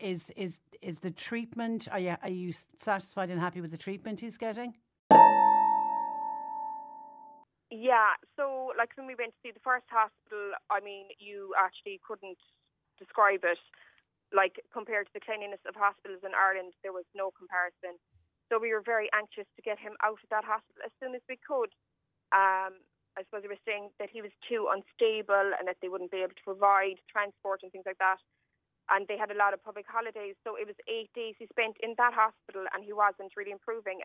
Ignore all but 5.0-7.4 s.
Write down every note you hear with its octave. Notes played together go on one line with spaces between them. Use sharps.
A5 A#5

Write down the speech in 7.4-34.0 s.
Yeah, so like when we went to see the first hospital, I mean, you actually couldn't describe it. Like compared to the cleanliness of hospitals in Ireland, there was no comparison. So we were very anxious to get him out of that hospital as soon as we could. Um, I suppose they were saying that he was too unstable and that they wouldn't be able to provide transport and things like that. And they had a lot of public holidays, so it was eight days he spent in that hospital, and he wasn't really improving.